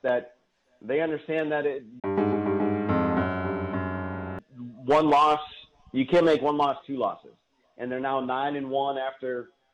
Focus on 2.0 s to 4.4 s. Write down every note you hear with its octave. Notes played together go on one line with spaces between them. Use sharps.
G2
G#2
G#2
G2
G#2
F2
F#2
G2
F#2